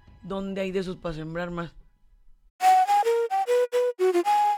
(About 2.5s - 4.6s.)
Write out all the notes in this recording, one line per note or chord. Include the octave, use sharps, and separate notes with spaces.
F#5
G#5
A#4
G5
B4
B4
F#4
F4
G#5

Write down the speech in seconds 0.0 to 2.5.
¿dónde hay de esos para sembrar más?